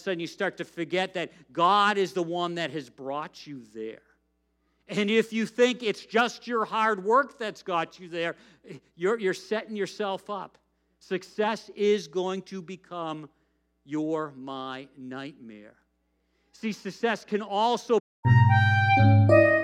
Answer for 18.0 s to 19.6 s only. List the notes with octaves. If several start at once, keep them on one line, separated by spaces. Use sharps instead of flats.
G#2 B2 A#5
G5
G#2 C#4
E4 D5 D#5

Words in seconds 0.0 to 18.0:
sudden you start to forget that God is the one that has brought you there. And if you think it's just your hard work that's got you there, you're, you're setting yourself up. Success is going to become your, my nightmare. See, success can also